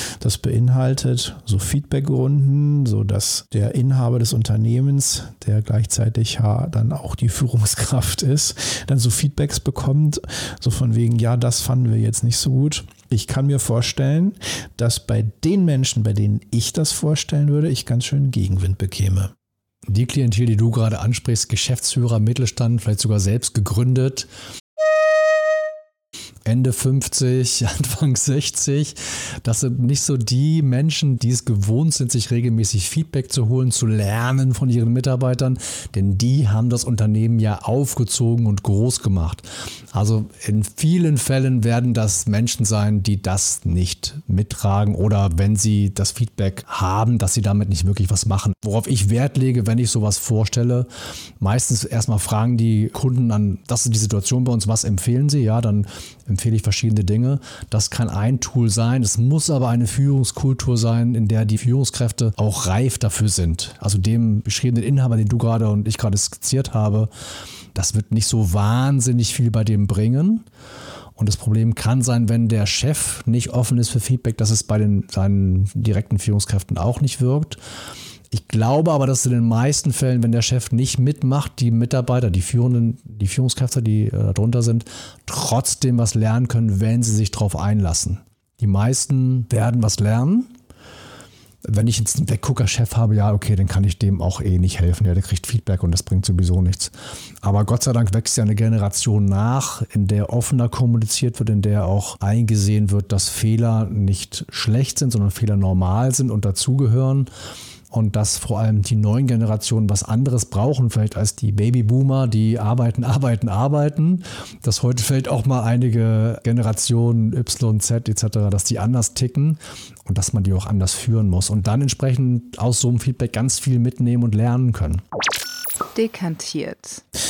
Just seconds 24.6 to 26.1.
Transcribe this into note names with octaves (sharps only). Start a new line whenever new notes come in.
D#5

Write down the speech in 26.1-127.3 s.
Ende 50, Anfang 60. Das sind nicht so die Menschen, die es gewohnt sind, sich regelmäßig Feedback zu holen, zu lernen von ihren Mitarbeitern, denn die haben das Unternehmen ja aufgezogen und groß gemacht. Also in vielen Fällen werden das Menschen sein, die das nicht mittragen oder wenn sie das Feedback haben, dass sie damit nicht wirklich was machen. Worauf ich Wert lege, wenn ich sowas vorstelle, meistens erstmal fragen die Kunden an, das ist die Situation bei uns, was empfehlen sie? Ja, dann empfehle ich verschiedene Dinge. Das kann ein Tool sein. Es muss aber eine Führungskultur sein, in der die Führungskräfte auch reif dafür sind. Also dem beschriebenen Inhaber, den du gerade und ich gerade skizziert habe, das wird nicht so wahnsinnig viel bei dem bringen. Und das Problem kann sein, wenn der Chef nicht offen ist für Feedback, dass es bei den, seinen direkten Führungskräften auch nicht wirkt. Ich glaube aber, dass in den meisten Fällen, wenn der Chef nicht mitmacht, die Mitarbeiter, die führenden, die Führungskräfte, die äh, darunter sind, trotzdem was lernen können, wenn sie sich darauf einlassen. Die meisten werden was lernen. Wenn ich jetzt einen Weggucker-Chef habe, ja, okay, dann kann ich dem auch eh nicht helfen. Ja, der kriegt Feedback und das bringt sowieso nichts. Aber Gott sei Dank wächst ja eine Generation nach, in der offener kommuniziert wird, in der auch eingesehen wird, dass Fehler nicht schlecht sind, sondern Fehler normal sind und dazugehören und dass vor allem die neuen Generationen was anderes brauchen, vielleicht als die Babyboomer, die arbeiten, arbeiten, arbeiten. Dass heute vielleicht auch mal einige Generationen Y, Z etc., dass die anders ticken und dass man die auch anders führen muss und dann entsprechend aus so einem Feedback ganz viel mitnehmen und lernen können. Dekantiert.